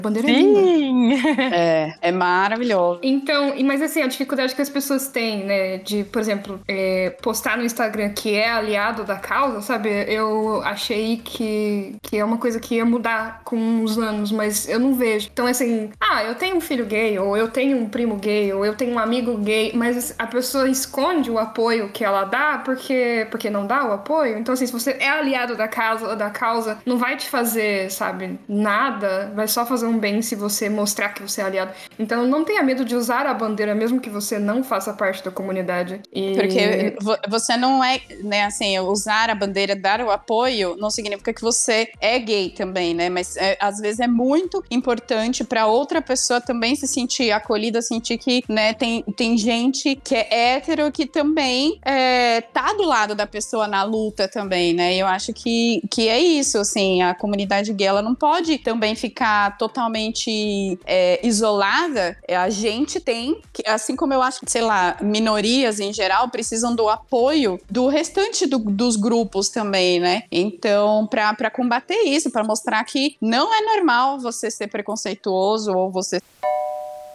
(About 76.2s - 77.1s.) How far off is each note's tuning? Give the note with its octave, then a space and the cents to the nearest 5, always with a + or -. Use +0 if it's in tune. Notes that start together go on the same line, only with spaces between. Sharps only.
D5 +40 F#5 +0 B5 +0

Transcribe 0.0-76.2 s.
A bandeira Sim. é linda. É, é maravilhoso. Então, mas assim, a dificuldade que as pessoas têm, né, de, por exemplo, é, postar no Instagram que é aliado da causa, sabe? Eu achei que, que é uma coisa que ia mudar com os anos, mas eu não não vejo. Então, assim, ah, eu tenho um filho gay, ou eu tenho um primo gay, ou eu tenho um amigo gay, mas a pessoa esconde o apoio que ela dá porque, porque não dá o apoio. Então, assim, se você é aliado da causa, da causa, não vai te fazer, sabe, nada, vai só fazer um bem se você mostrar que você é aliado. Então, não tenha medo de usar a bandeira, mesmo que você não faça parte da comunidade. E... Porque você não é, né, assim, usar a bandeira, dar o apoio, não significa que você é gay também, né? Mas é, às vezes é muito importante para outra pessoa também se sentir acolhida, sentir que, né, tem, tem gente que é hétero que também é, tá do lado da pessoa na luta também, né? Eu acho que, que é isso, assim, a comunidade gay, ela não pode também ficar totalmente é, isolada. A gente tem, assim como eu acho sei lá, minorias em geral precisam do apoio do restante do, dos grupos também, né? Então, para combater isso, para mostrar que não é normal você ser preconceituoso, ou você